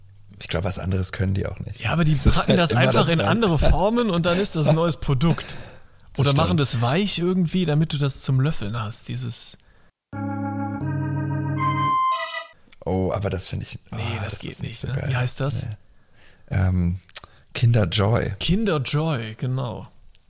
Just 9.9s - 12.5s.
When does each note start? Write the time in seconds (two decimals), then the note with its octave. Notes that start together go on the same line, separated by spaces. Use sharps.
10.13 G#2 C#4
10.81 G2 C#3 D#4
11.57 C6
12.12 E5 B5 D#6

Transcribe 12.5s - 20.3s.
Oh, aber das finde ich. Nee, ah, das, geht nicht. so ne? Wie heißt das? Nee. Ähm, Kinder Joy. Kinder Joy, genau.